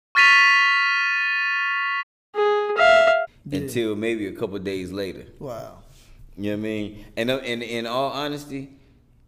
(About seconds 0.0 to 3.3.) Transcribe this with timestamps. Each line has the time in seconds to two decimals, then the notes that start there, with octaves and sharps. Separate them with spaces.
0.15 C#6 F6 A6 B6 D#7 F7
2.35 G#4
2.77 E5 F5